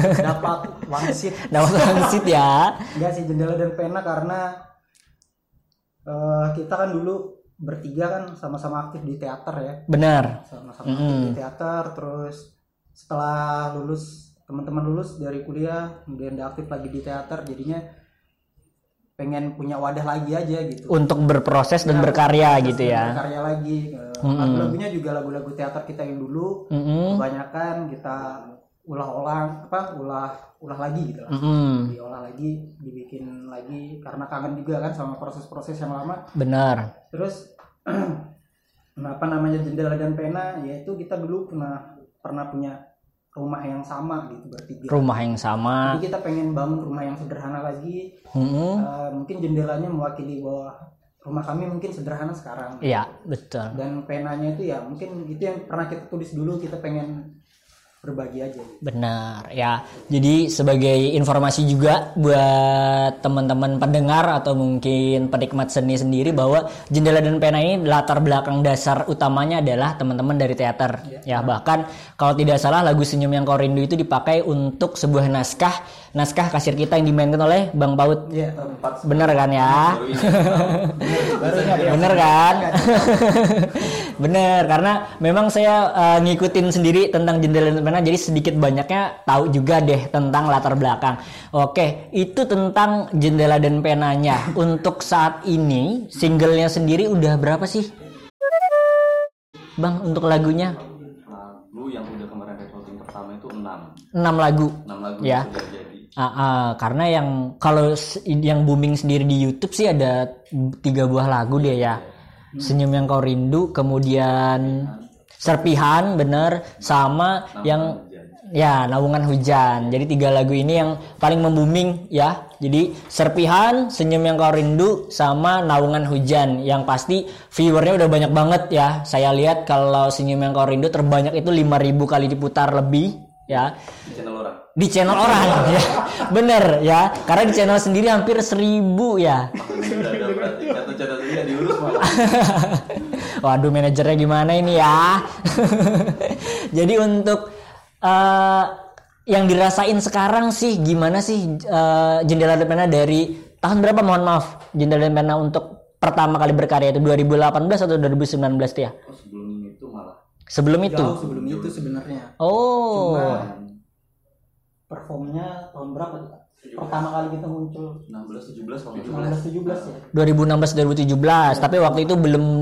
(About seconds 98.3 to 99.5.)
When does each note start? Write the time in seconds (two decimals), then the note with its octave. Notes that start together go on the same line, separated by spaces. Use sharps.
98.41 C#5
98.51 E5
98.61 F#5
98.70 D5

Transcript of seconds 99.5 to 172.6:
bang untuk lagunya lagu yang udah kemarin recording pertama itu 6 enam lagu 6 lagu Ya. jadi Ah, ah, karena yang kalau yang booming sendiri di YouTube sih ada tiga buah lagu dia ya. Senyum yang kau rindu, kemudian serpihan bener sama yang ya naungan hujan. Jadi tiga lagu ini yang paling membuming ya. Jadi serpihan, senyum yang kau rindu sama naungan hujan. Yang pasti viewernya udah banyak banget ya. Saya lihat kalau senyum yang kau rindu terbanyak itu 5000 kali diputar lebih ya. Di channel orang. Di channel orang ya. bener ya. Karena di channel sendiri hampir seribu ya. Channel diurus malah waduh manajernya gimana ini ya? Jadi untuk eh, yang dirasain sekarang sih gimana sih eh, jendela dan pena dari tahun berapa? Mohon maaf jendela dan pena untuk pertama kali berkarya itu 2018 atau 2019 tuh ya? Oh, sebelum itu malah. Sebelum itu? Jauh sebelum itu sebenarnya. oh. Cuma performnya tahun berapa tuh? Pertama kali kita muncul 16 17 kalau 17 1917 ya. 2016 2017 tapi waktu itu belum